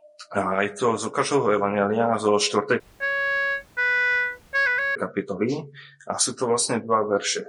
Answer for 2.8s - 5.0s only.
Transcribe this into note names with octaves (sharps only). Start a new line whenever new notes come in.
C#5
B4
C#5
B4
C#5